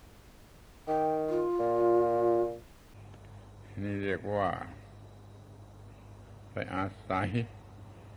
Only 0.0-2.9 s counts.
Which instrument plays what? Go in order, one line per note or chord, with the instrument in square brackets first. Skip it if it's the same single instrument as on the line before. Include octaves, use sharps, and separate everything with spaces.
[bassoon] D#3 [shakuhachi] G5
[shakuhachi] F4
[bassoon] A#2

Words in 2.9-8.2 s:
นี่เรียกว่าไปอาศัย